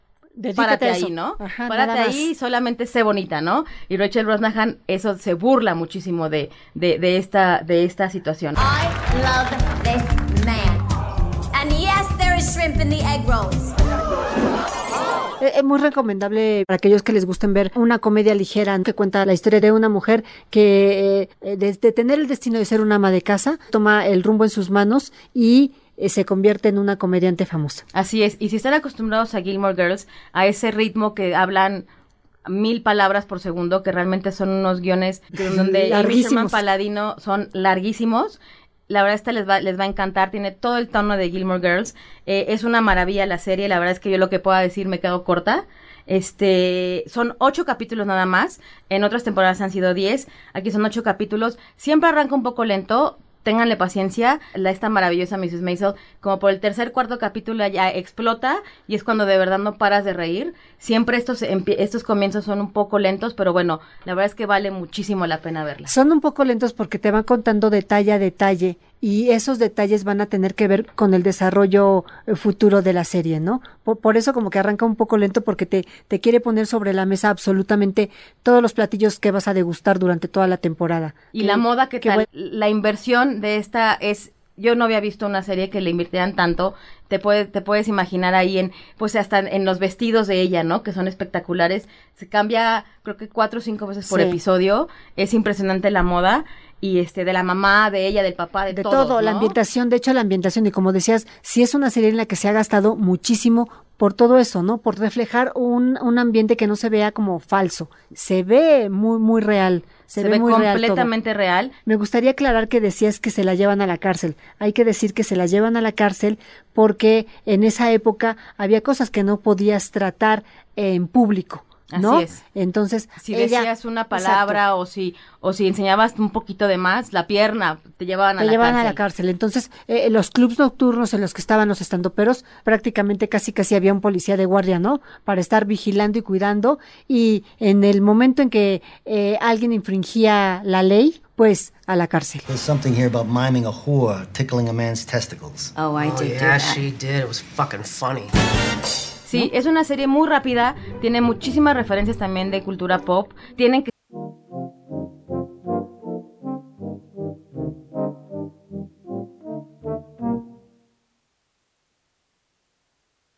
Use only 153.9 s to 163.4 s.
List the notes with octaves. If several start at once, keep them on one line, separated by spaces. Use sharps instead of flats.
D#3 G3 A#3 F4 A#4
C3 F3 C4 F4
F2 D3 G3 C4 D#4
F2 C3 G3 C4 F4
G2 F3 A#3 F4
F3 A#3 D#4 A4
D3 G3 C4
G2 D3 G3 A#3 D#4
G2 D#3 G3
D2 C3 D#3
D3 G3 C4 D#4
G2 D#3 G3 D4
F2 D#3 G3
A2 G3 C4 F4
D3 A3 D#4
D#2 D3 A3
C2 A#2 G3 A#3